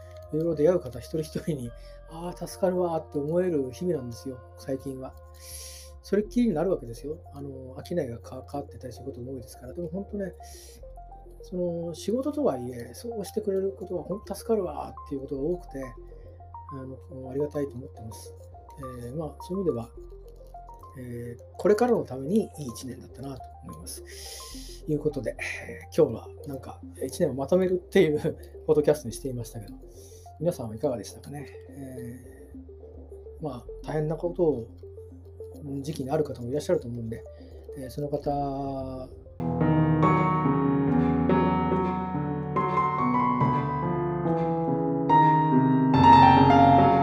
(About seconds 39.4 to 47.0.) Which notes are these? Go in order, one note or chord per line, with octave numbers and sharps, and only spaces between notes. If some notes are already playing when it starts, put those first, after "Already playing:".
Already playing: E1 E3
D#3
F#3 C#6
C#3
E2
F#3
F#3
D3
F#3 C6
C6
B2 C#6
B5
C6
D2 B5
F3
E3
C#3
D#3 A#5
C3
F#1 A5
A#5
A5
G5
C#3
F5
F#3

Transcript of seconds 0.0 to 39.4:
いろいろ出会う方一人一人に、ああ、助かるわって思える日々なんですよ、最近は。それっきりになるわけですよ。あの、商いが変わってたりすることも多いですから。でも本当ね、その仕事とはいえ、そうしてくれることは本当助かるわっていうことが多くて、あのありがたいと思ってます。えー、まあ、そういう意味では、えー、これからのためにいい1年だったなと思います。ということで、え、今日はなんか1年をまとめるっていう ポッドキャストにしていましたけど、皆さんはいかがでしたかね？えー、まあ、大変なことを時期にある方もいらっしゃると思うんで、えその方